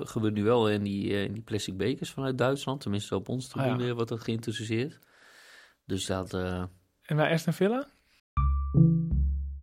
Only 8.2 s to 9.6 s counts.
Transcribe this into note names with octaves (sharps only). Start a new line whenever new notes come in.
C#2 D6
C#3 E3
C#2